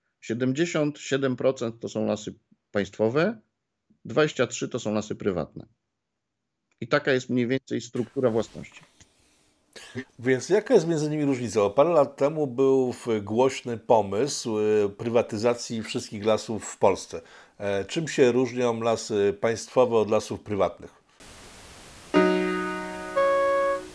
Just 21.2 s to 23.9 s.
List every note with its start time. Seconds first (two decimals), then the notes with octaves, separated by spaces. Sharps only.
22.14 F#3 D#4
23.16 C#5